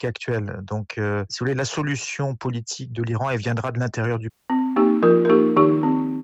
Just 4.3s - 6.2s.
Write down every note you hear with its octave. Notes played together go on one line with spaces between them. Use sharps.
C4
A#3 D#4 G4
F3 F4 A#4
A#4
A#3 D#4 G4
D#3 D#4 G4
C4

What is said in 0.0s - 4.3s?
actuel. Donc, euh, si vous voulez, la solution politique de l'Iran, elle viendra de l'intérieur du